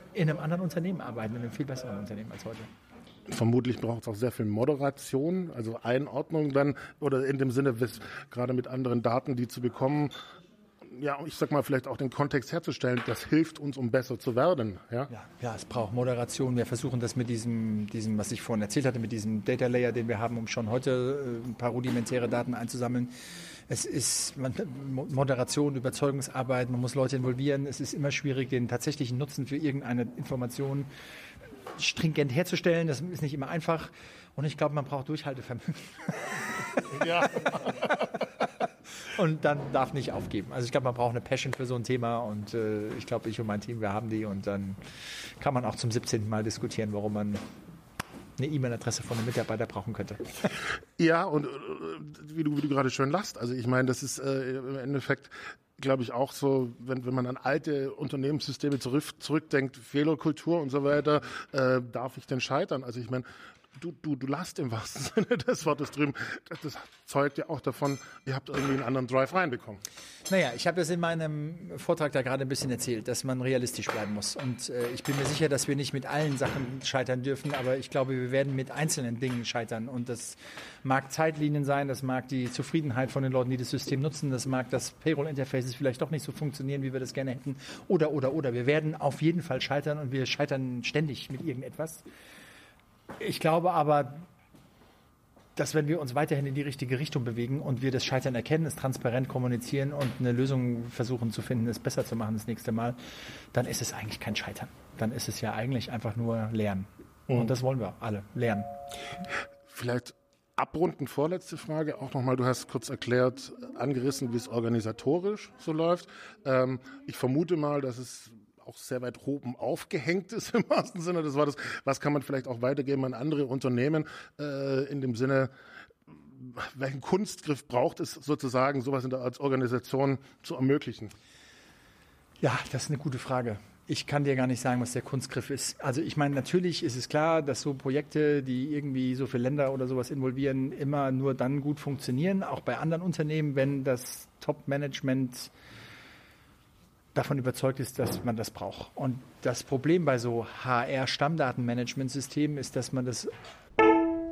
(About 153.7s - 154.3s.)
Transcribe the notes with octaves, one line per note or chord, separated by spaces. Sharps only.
E4 A4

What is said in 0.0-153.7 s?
in einem anderen Unternehmen arbeiten, in einem viel besseren Unternehmen als heute. Vermutlich braucht es auch sehr viel Moderation, also Einordnung dann, oder in dem Sinne, gerade mit anderen Daten, die zu bekommen, ja, ich sag mal, vielleicht auch den Kontext herzustellen, das hilft uns, um besser zu werden. Ja, ja, ja es braucht Moderation. Wir versuchen das mit diesem, diesem, was ich vorhin erzählt hatte, mit diesem Data Layer, den wir haben, um schon heute äh, ein paar rudimentäre Daten einzusammeln. Es ist Moderation, Überzeugungsarbeit, man muss Leute involvieren. Es ist immer schwierig, den tatsächlichen Nutzen für irgendeine Information stringent herzustellen. Das ist nicht immer einfach. Und ich glaube, man braucht Durchhaltevermögen. Ja. und dann darf nicht aufgeben. Also ich glaube, man braucht eine Passion für so ein Thema und äh, ich glaube, ich und mein Team, wir haben die und dann kann man auch zum 17. Mal diskutieren, warum man eine E-Mail-Adresse von einem Mitarbeiter brauchen könnte. Ja, und äh, wie du, wie du gerade schön lachst, also ich meine, das ist äh, im Endeffekt glaube ich, auch so, wenn, wenn man an alte Unternehmenssysteme zurück, zurückdenkt, Fehlerkultur und so weiter, äh, darf ich denn scheitern? Also ich meine, du, du, du lasst im wahrsten Sinne des Wortes drüben. Das zeugt ja auch davon, ihr habt irgendwie einen anderen Drive reinbekommen. Naja, ich habe das in meinem Vortrag da gerade ein bisschen erzählt, dass man realistisch bleiben muss. Und äh, ich bin mir sicher, dass wir nicht mit allen Sachen scheitern dürfen, aber ich glaube, wir werden mit einzelnen Dingen scheitern. Und das mag Zeitlinien sein, das mag die Zufriedenheit von den Leuten, die das System nutzen, das mag das Payroll-Interfaces vielleicht doch nicht so funktionieren, wie wir das gerne hätten. Oder, oder, oder. Wir werden auf jeden Fall scheitern und wir scheitern ständig mit irgendetwas. Ich glaube aber, dass wenn wir uns weiterhin in die richtige Richtung bewegen und wir das Scheitern erkennen, es transparent kommunizieren und eine Lösung versuchen zu finden, es besser zu machen das nächste Mal, dann ist es eigentlich kein Scheitern. Dann ist es ja eigentlich einfach nur Lernen. Mhm. Und das wollen wir alle, lernen. Vielleicht abrunden vorletzte Frage auch nochmal. Du hast kurz erklärt, angerissen, wie es organisatorisch so läuft. Ähm, ich vermute mal, dass es auch sehr weit oben aufgehängt ist im wahrsten Sinne des Wortes. Was kann man vielleicht auch weitergeben an andere Unternehmen äh, in dem Sinne, welchen Kunstgriff braucht es sozusagen, sowas in der, als Organisation zu ermöglichen? Ja, das ist eine gute Frage. Ich kann dir gar nicht sagen, was der Kunstgriff ist. Also ich meine, natürlich ist es klar, dass so Projekte, die irgendwie so viele Länder oder sowas involvieren, immer nur dann gut funktionieren, auch bei anderen Unternehmen, wenn das Top-Management davon überzeugt ist, dass man das braucht. Und das Problem bei so HR-Stammdatenmanagement-Systemen ist, dass man das äh,